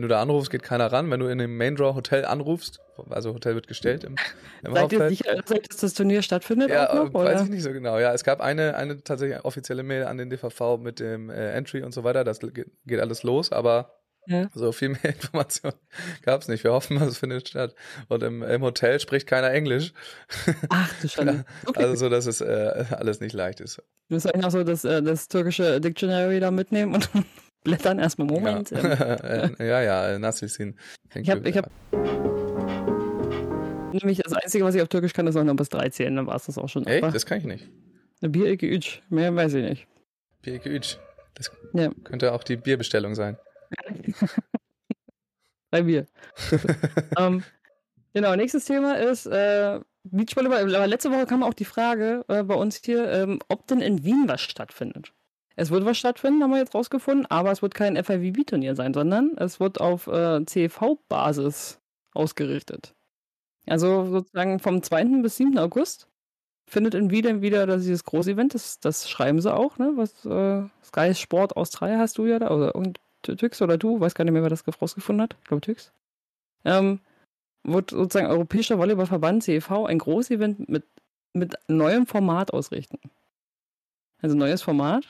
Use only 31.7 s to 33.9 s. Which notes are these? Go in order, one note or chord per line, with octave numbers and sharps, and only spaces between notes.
C#2 C#3 G3 C4 F4 G#4
G2 G3 C#4 G#4
G2 G3 A#3 C#4
A#2 G#3 D#4 G#4
F2 C3 F3 G#4
D#3 G3 C4 D#4